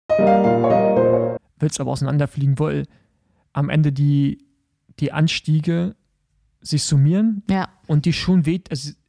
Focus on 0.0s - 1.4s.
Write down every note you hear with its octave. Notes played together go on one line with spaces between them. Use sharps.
D#5
G3 A#3
F5
A#2 F5
C#5
G3 A#3 D#5
A#2 C5
C#5